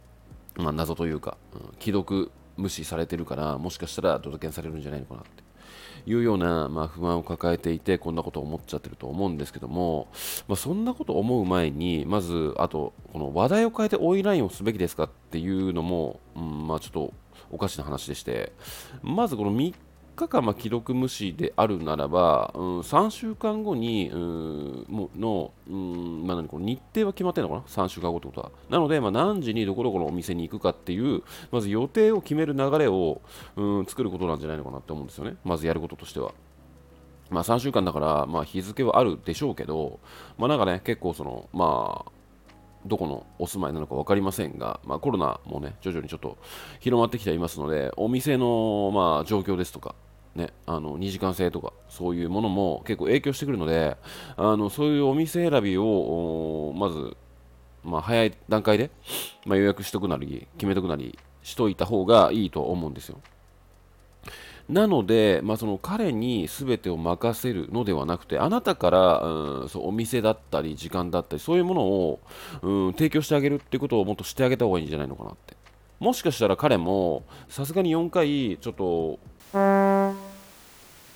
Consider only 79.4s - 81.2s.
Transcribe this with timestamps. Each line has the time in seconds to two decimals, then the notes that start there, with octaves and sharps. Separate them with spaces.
79.55 G3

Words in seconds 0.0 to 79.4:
まあ、謎というか、うん、既読無視されてるから、もしかしたらドタキャンされるんじゃないのかなって。いうような、まあ、不安を抱えていて、こんなことを思っちゃってると思うんですけども、まあ、そんなこと思う前に、まず、あと、この話題を変えてオイラインをすべきですかっていうのも、うん、まあちょっとおかしな話でして、まずこの3日 間ま既読無視であるならば、うん、3週間後に、うん、もの、うんまあ、何この日程は決まってるのかな ?3 週間後ってことは。なので、まあ、何時にどこどこのお店に行くかっていう、まず予定を決める流れを、うん、作ることなんじゃないのかなって思うんですよね。まずやることとしては。まあ、3週間だから、まあ、日付はあるでしょうけど、まあ、なんかね、結構その、まあ、どこのお住まいなのか分かりませんが、まあ、コロナもね、徐々にちょっと広まってきていますので、お店の、まあ、状況ですとか、ね、あの2時間制とかそういうものも結構影響してくるので あのそういうお店選びをまず、まあ、早い段階で、まあ、予約しとくなり決めとくなりしといた方がいいと思うんですよ。なので、まあ、その彼に全てを任せるのではなくてあなたから、うん、そうお店だったり時間だったりそういうものを、うん、提供してあげるっていうことをもっとしてあげた方がいいんじゃないのかなって。もしかしたら彼もさすがに4回ちょっと